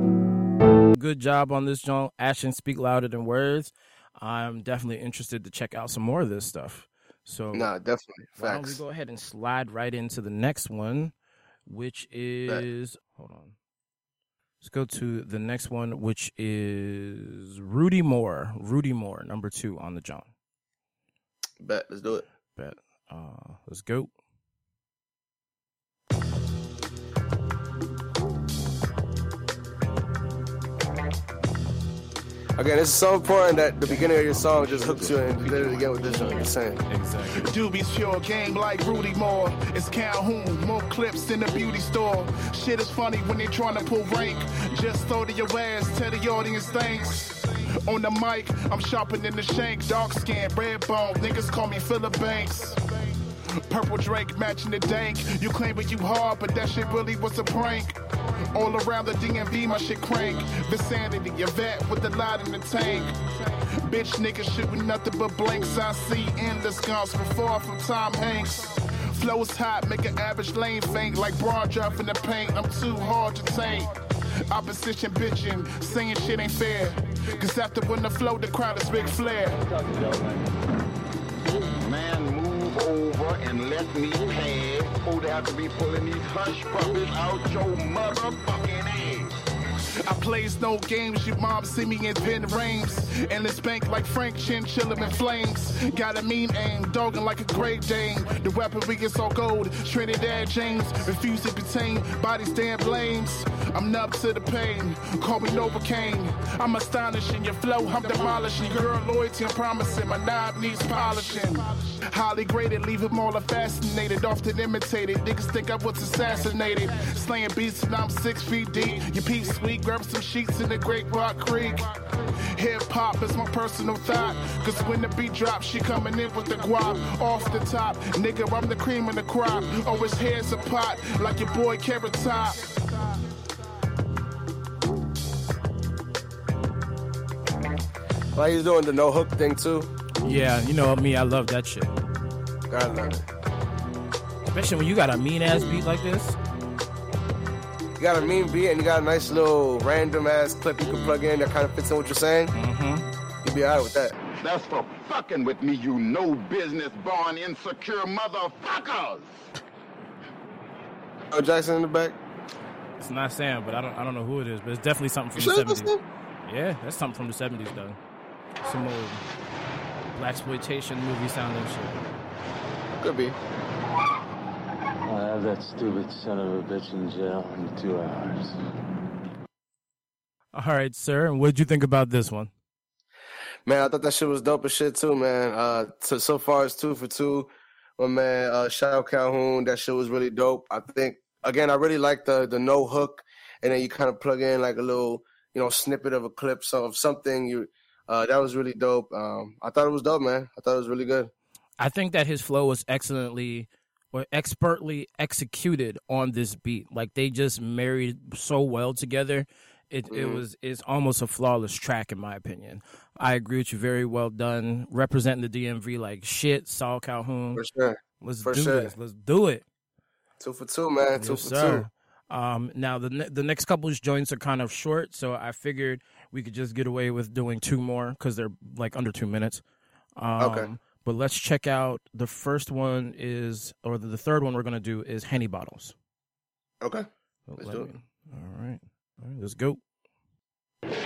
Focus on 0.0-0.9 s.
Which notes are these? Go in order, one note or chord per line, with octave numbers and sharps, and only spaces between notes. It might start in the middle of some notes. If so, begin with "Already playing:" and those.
Already playing: A2 F#3 B3 E4
A2 E3 A3 A4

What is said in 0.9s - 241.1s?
good job on this joint. Actions speak louder than words. I'm definitely interested to check out some more of this stuff. So Nah, definitely why don't we go ahead and slide right into the next one, which is hold on. Let's go to the next one, which is Rudy Moore. Rudy Moore, number two on the John. Bet. Let's do it. Bet. Uh, let's go. Again, it's so important that the beginning of your song just hooks you and you did it again with this joint. Insane. Exactly. Doobie's pure game like Rudy Moore. It's Calhoun, more clips in the beauty store. Shit is funny when they trying to pull rank. Just throw to your ass, tell the audience thanks. On the mic, I'm sharper than the shank. Dark skin, red bone, niggas call me Philip Banks. Purple drank matching the dank. You claim it you hard, but that shit really was a prank. All around the DMV, my shit crank. The Vicinity, a vet with the light in the tank. Bitch niggas shooting nothing but blanks. I see endless guns from far from Tom Hanks. Flow is hot, make an average lane faint like broad drop in the paint. I'm too hard to taint. Opposition bitching, saying shit ain't fair. Cause after when the flow, the crowd is big flare. Move over and let me pass. Oh, they have to be pulling these hush puppies out your motherfucking ass. I plays no games, your mom see me in Ving Rhames. And it's bank like Frank Chinchilla in flames. Got a mean aim, dogging like a great Dane. The weaponry is all gold, Trinidad James. Refuse to pertain, body stand blames. I'm numb to the pain, call me Novocaine. I'm astonishing your flow, I'm demolishing. Girl, loyalty, I'm promising, my knob needs polishing. Highly graded, leave them all fascinated, often imitated. Niggas think I was assassinated. Slaying beats when I'm six feet deep. Your peep sweet, grab some sheets in the Great Rock Creek. Hip hop is my personal thought. Cause when the beat drops, she coming in with the guap off the top. Nigga, I'm the cream in the crop. Oh, his hair's a pot, like your boy Carrot Top. Why he's doing the no hook thing too? Yeah, you know me, I love that shit. I love it. Especially when you got a mean ass beat like this. You got a mean beat and you got a nice little random ass clip you can plug in that kind of fits in what you're saying. Mm-hmm. You'd be alright with that. That's for fucking with me, you no business born insecure motherfuckers. Oh, Jackson in the back. It's not Sam, but I don't I don't know who it is, but it's definitely something from Sure, the that's seventies. Yeah, that's something from the seventies though. Some old black exploitation movie sounding shit. Could be. I'll have that stupid son of a bitch in jail in two hours. All right, sir. And what'd you think about this one? Man, I thought that shit was dope as shit too, man. Uh, so, so far it's two for two. My man, uh, shout out Calhoun. That shit was really dope. I think, again, I really like the, the no hook and then you kind of plug in like a little, you know, snippet of a clip so of something you, uh, that was really dope. Um, I thought it was dope, man. I thought it was really good. I think that his flow was excellently or expertly executed on this beat. Like they just married so well together. It it was it's almost a flawless track in my opinion. I agree with you. Very well done. Representing the DMV like shit. Saul Calhoun. For sure. Let's for do sure. this. Let's do it. Two for two, man. Two for sir. two. Um, now the ne- the next couple of joints are kind of short, so I figured we could just get away with doing two more because they're like under two minutes. Um, Okay. But let's check out the first one is, or the, the third one we're gonna do is Henny bottles. Okay. So Let's let do it. All right. All right. Let's go.